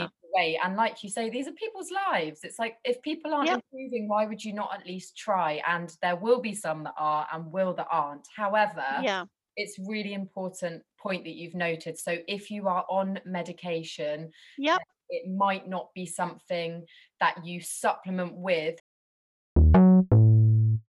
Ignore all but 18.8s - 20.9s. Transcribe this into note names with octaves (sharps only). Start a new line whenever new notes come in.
D#2
F#3
A2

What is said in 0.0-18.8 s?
need to wait? And like you say these are people's lives. It's like if people aren't yep. improving why would you not at least try? And there will be some that are and will that aren't. However yeah. it's really important point that you've noted. So if you are on medication yep it might not be something that you supplement with.